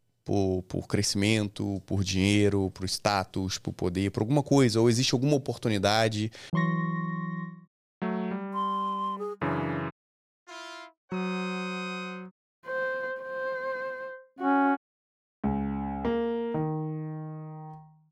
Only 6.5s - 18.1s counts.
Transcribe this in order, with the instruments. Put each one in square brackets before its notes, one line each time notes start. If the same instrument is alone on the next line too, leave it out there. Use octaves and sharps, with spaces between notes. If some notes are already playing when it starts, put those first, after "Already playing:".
[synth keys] E3 F#3 C6 C#6 A#6
[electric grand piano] F#3 A3
G3
[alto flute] C6
G#4
[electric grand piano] F#2 C#3 E3 [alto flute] D4
[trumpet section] E4 F4
[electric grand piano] F#3 [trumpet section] C5 F#5 D#6
[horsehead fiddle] C5
C5
[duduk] C#4 [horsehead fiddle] F#4
[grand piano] C#2
A#3
D#3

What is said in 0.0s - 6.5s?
por, por crescimento, por dinheiro, por status, por poder, por alguma coisa, ou existe alguma oportunidade,